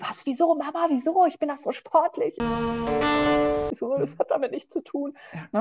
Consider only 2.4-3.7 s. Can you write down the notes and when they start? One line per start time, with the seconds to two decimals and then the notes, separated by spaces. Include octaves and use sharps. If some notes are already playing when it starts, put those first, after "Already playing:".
Already playing: D#3 A#3
2.87 D3
3.02 D3 D4
3.14 C3
3.25 D3